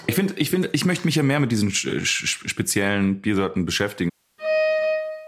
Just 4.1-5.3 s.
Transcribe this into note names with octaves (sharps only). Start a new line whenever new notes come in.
D#5